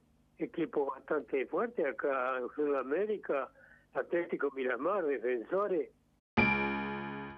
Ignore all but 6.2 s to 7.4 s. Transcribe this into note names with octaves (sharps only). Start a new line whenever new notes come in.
C#2 D7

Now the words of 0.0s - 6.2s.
equipos bastante fuertes acá en Sudamérica, Atlético Miramar, Defensores,